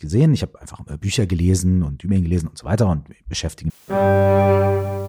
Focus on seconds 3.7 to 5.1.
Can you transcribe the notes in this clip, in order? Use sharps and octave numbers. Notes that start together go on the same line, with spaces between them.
G2 G3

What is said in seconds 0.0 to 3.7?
gesehen. Ich habe einfach äh, Bücher gelesen und über ihn gelesen und so weiter und beschäftige